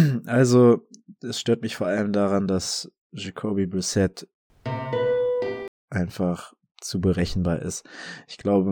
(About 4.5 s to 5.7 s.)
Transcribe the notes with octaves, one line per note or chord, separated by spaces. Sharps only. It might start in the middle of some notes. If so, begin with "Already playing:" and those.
C3
B4
G4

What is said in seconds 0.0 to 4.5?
Also, es stört mich vor allem daran, dass Jacoby Brissett